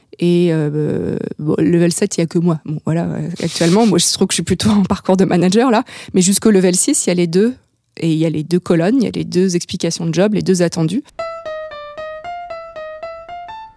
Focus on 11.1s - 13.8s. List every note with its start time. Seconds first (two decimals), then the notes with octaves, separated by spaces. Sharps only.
11.19 E5
11.46 D#5
11.71 D5
11.98 D#5
12.24 F5
12.50 E5
12.76 D#5
13.03 E5
13.29 F5
13.48 A5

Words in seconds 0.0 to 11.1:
et euh, bon, level 7, il y a que moi. Bon, voilà, actuellement, moi je trouve que je suis plutôt en parcours de manager là, mais jusqu'au level 6, il y a les deux et il y a les deux colonnes, il y a les deux explications de job, les deux attendus.